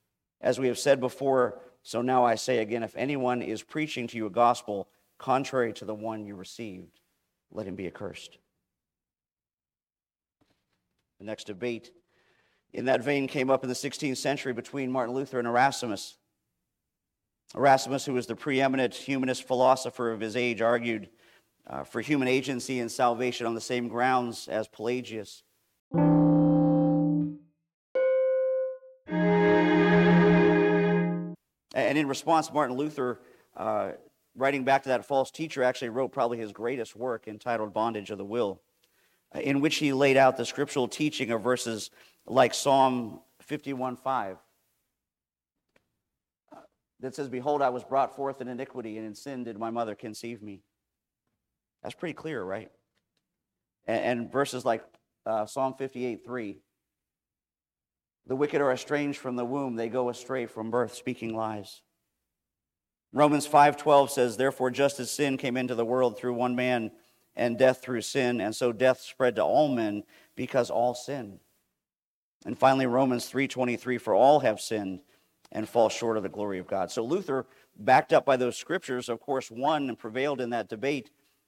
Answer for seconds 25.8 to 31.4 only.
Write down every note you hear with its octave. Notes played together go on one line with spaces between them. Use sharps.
E3 C4 D4
C5
F3 D#4 G#4